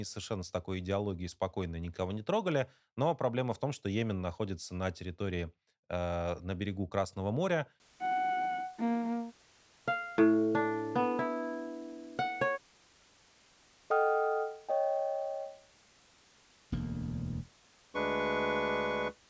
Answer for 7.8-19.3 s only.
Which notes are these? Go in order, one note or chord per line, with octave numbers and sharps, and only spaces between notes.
F#5
A#3
F5
A2
D4
B3
E4
F#5
C#5
A4 D#5 F#5 G5 D#6 F6
C#5 D#5 G5
E1 D2 A#3
D2 G#3 D4 B4 C#6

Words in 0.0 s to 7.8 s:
совершенно с такой идеологией спокойно, никого не трогали, но проблема в том, что Йемен находится на территории на берегу Красного моря